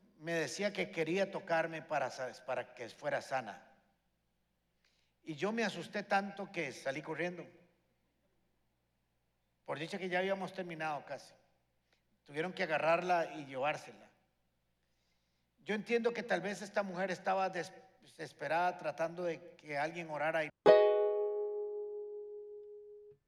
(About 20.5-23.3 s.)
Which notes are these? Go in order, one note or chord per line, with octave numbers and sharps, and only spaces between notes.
F#4 G#4 B4 D#5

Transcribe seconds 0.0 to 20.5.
me decía que quería tocarme para, para que fuera sana. Y yo me asusté tanto que salí corriendo. Por dicha que ya habíamos terminado casi. Tuvieron que agarrarla y llevársela. Yo entiendo que tal vez esta mujer estaba desesperada tratando de que alguien orara y